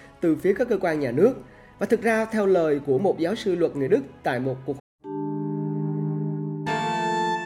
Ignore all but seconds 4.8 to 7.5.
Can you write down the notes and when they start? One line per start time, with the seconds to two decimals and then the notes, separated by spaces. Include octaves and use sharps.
5.04 D#3 G#3 D4 G4 A5
6.67 F3 A3 A#3 A5